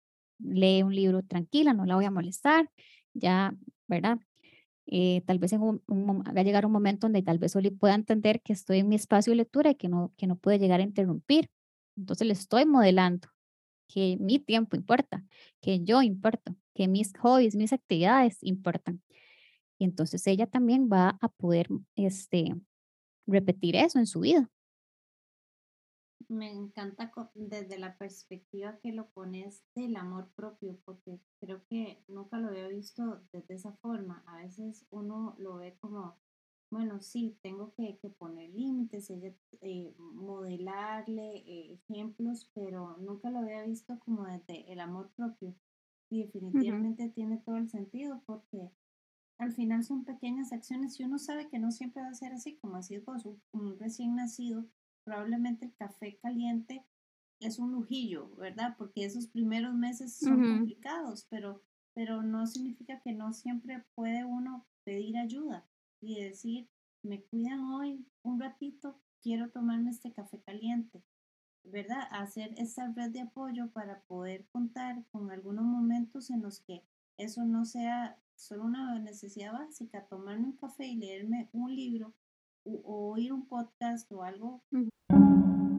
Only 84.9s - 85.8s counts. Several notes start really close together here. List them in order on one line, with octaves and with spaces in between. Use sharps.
F#3 C#4 G3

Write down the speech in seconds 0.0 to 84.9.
lee un libro tranquila, no la voy a molestar, ya, ¿verdad? Eh, tal vez en un, a llegar un momento donde tal vez Oli pueda entender que estoy en mi espacio de lectura y que no, que no puede llegar a interrumpir. Entonces le estoy modelando que mi tiempo importa, que yo importo, que mis hobbies, mis actividades importan. Y entonces ella también va a poder este, repetir eso en su vida. Me encanta desde la perspectiva que lo pones del amor propio, porque creo que nunca lo había visto desde esa forma. A veces uno lo ve como, bueno, sí, tengo que, poner límites, ella, eh, modelarle eh, ejemplos, pero nunca lo había visto como desde el amor propio. Y definitivamente tiene todo el sentido porque al final son pequeñas acciones y uno sabe que no siempre va a ser así, como así vos, un, recién nacido, probablemente el café caliente es un lujillo, ¿verdad? Porque esos primeros meses son complicados, pero, pero no significa que no siempre puede uno pedir ayuda y decir, me cuidan hoy un ratito, quiero tomarme este café caliente, ¿verdad? Hacer esa red de apoyo para poder contar con algunos momentos en los que eso no sea solo una necesidad básica, tomarme un café y leerme un libro o, oír un podcast o algo,